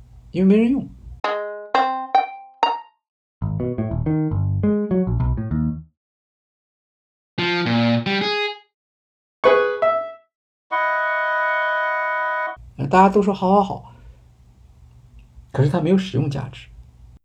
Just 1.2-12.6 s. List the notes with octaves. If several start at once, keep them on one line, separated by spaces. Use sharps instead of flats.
G#3
C4
G5
A#5
G#1
B2
A2
D#1
D#3
G1
G#3
F#3
A#1
B1
A2
D#2
F3
A#2
G3
G#4
G#4 B4 C#6
E5
E4 D#5 F#5 C#6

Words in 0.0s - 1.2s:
因为没人用，